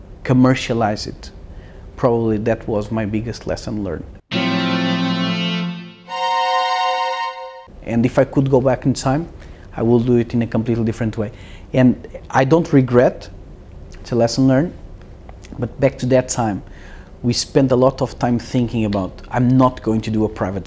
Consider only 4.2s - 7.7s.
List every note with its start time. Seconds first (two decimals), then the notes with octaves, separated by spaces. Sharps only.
4.33 A2 F3 F#3 A3 C4
6.10 C5 F#5 A#5 C6